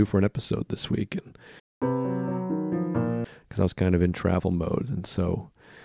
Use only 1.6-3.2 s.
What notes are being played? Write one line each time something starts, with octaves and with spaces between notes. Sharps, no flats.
C3 B4
F#3
F#3
D#3
F3
A#2